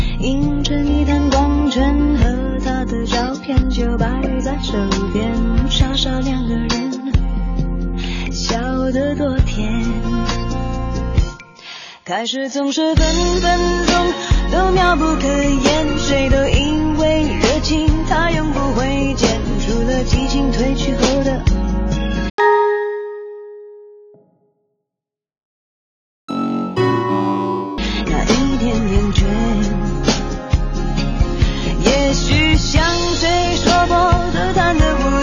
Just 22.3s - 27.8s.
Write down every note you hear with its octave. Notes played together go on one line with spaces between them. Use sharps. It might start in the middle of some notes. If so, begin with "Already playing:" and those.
G#4 A#5
F#1 E6
C#2 A#2 F#4 B5
G2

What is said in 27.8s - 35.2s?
点厌倦。也许像谁说过的贪得无